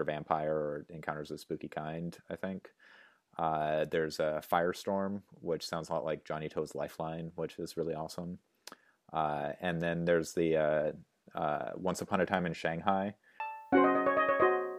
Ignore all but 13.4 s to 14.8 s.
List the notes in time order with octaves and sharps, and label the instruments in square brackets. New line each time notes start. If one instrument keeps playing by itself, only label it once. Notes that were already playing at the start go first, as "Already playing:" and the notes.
Already playing: [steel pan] A5
C#4 F#4 C5 F#5
D#5
D#5
C#5
D#5
C#5
F#4 C5 D#5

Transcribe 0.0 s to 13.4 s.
Vampire or Encounters of the Spooky Kind, I think. Uh, there's a Firestorm, which sounds a lot like Johnnie To's Lifeline, which is really awesome. Uh, and then there's the uh, uh, Once Upon a Time in Shanghai,